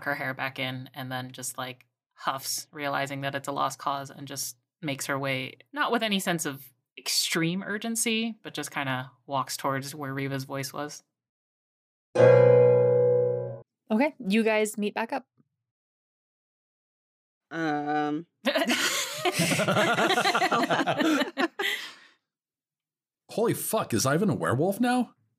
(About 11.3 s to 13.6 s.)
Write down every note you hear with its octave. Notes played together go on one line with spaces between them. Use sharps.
B2 F#3 A#3 B4 C5 G#5